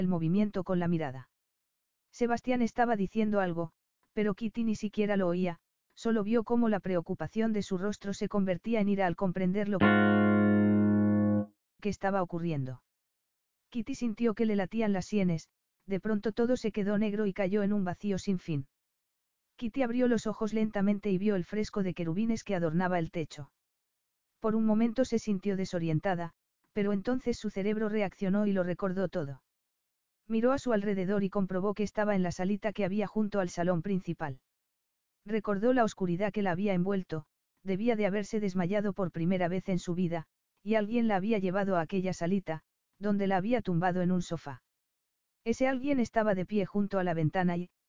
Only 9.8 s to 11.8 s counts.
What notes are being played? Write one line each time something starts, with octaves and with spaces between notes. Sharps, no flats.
G#2 F4 F#4